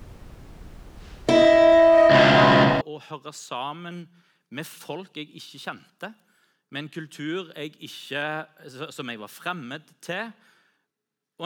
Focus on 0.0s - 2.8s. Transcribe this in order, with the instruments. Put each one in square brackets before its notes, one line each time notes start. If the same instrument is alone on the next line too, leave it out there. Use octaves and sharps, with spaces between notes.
[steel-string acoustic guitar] E4 [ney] D#5
[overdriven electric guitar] C#2 B2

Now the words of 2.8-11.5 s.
å høre sammen med folk jeg ikke kjente. Med en kultur jeg ikke, som jeg var fremmed til. Og